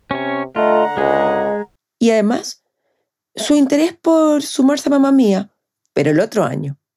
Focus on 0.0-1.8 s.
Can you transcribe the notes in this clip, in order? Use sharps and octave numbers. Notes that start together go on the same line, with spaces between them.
C3 C#4 C#5
D3 A3 F4 D#5 F#5 A#5
C#2 G#3 G#4 D#5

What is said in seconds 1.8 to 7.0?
Y además, su interés por sumarse a mamá mía, pero el otro año,